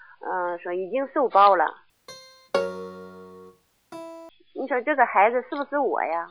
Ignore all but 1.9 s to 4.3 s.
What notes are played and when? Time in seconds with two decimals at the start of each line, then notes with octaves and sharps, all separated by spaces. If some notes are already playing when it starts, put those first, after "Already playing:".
2.09 C5
2.55 F#2 A#4 C#5
3.92 E4